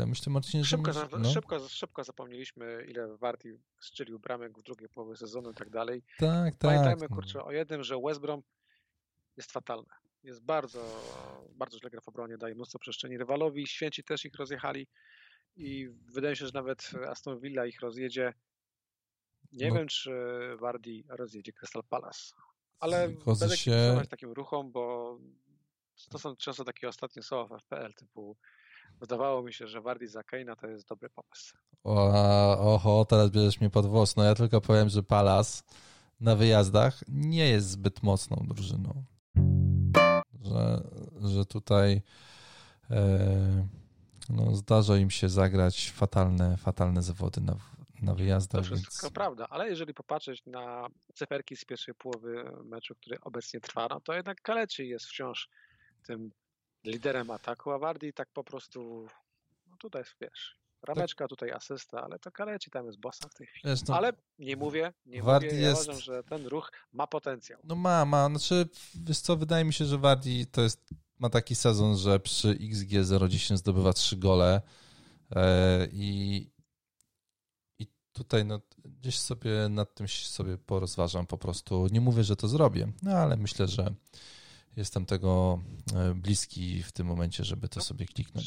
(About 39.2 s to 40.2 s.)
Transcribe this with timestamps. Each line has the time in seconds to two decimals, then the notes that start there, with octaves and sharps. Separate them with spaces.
39.36 F#2 C#3 F#3
39.94 F2 D5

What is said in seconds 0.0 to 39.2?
Myślę, Marcinie, szybko, że... No. Szybko, szybko zapomnieliśmy, ile Warti strzelił bramek w drugiej połowie sezonu i tak dalej. Tak, tak. Pamiętajmy, kurczę, o jednym, że West Brom jest fatalne. Jest bardzo, bardzo źle gra w obronie, daje mnóstwo przestrzeni rywalowi. Święci też ich rozjechali i wydaje się, że nawet Aston Villa ich rozjedzie. Nie no. wiem, czy Wardi rozjedzie Crystal Palace, ale Zgodzę będę się... takim ruchom, bo to są często takie ostatnie słowa w FPL typu wydawało mi się, że Wardi za Keina to jest dobry pomysł. O, oho, teraz bierzesz mnie pod włos. No ja tylko powiem, że Palace na wyjazdach nie jest zbyt mocną drużyną